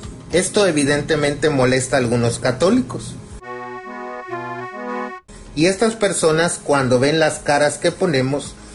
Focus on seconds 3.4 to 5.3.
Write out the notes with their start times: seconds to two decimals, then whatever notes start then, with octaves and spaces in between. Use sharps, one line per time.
3.42 B2 F#4
3.85 G#3 B3
4.29 B2 F4
4.58 F#4
4.73 G#3 B3
4.87 F#4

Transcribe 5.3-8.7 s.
y estas personas cuando ven las caras que ponemos